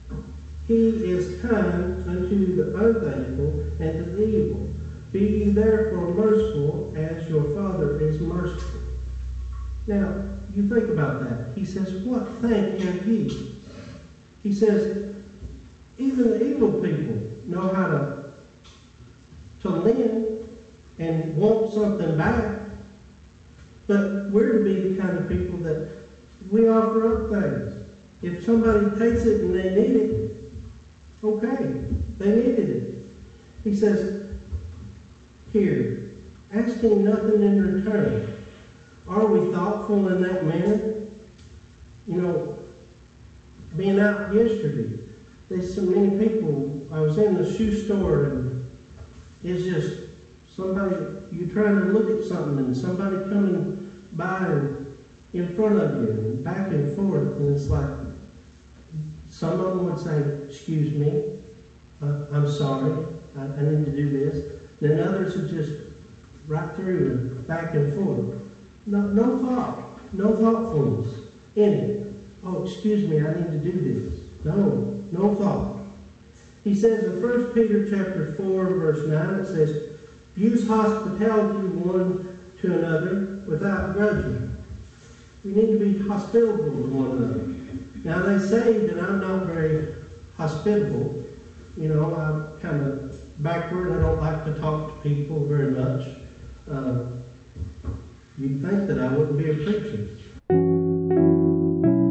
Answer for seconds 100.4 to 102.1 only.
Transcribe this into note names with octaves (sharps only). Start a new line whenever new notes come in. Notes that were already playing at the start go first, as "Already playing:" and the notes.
F#2 E3 C#4 F#4
F#4
F#2 E3 C#4 E4
B2 F#3 C#4 E4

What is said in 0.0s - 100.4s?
he is kind unto the unthankful and to the evil. Be therefore merciful as your Father is merciful. Now, you think about that. He says, What thank have ye? He says, even the evil people know how to, to lend and want something back. But we're to be the kind of people that we offer up things. If somebody takes it and they need it, Okay, they needed it. He says, here, asking nothing in return. Are we thoughtful in that manner? You know, being out yesterday, there's so many people. I was in the shoe store and it's just somebody, you trying to look at something and somebody coming by in front of you and back and forth and it's like, some of them would say, excuse me, uh, I'm sorry, I, I, need to do this. Then others would just right through and back and forth. No, no thought, no thoughtfulness in it. Oh, excuse me, I need to do this. No, no thought. He says in 1 Peter chapter 4, verse 9, it says, Use hospitality one to another without grudging. We need to be hospitable to one another. Now they say that I'm not very hospitable. You know, I'm kind of backward. I don't like to talk to people very much. Uh, you'd think that I wouldn't be a preacher.